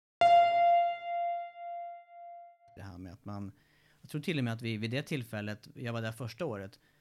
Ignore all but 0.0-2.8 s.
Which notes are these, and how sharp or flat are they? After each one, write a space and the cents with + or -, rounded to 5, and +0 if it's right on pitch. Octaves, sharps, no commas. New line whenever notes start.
F5 -20